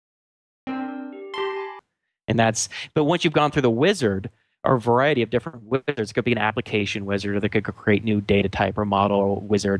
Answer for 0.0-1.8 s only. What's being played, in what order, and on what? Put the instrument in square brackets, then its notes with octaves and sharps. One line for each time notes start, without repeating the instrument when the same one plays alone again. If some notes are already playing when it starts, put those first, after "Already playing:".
[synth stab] C4 [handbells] D4 A#4 D5
[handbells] D5
G4
[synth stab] G4 C6 [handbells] A5 B5 A#6
[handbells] G#5 B5 D6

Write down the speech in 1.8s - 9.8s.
and that's, but once you've gone through the wizard, or a variety of different wizards. It could be an application wizard that could create new data type or model wizard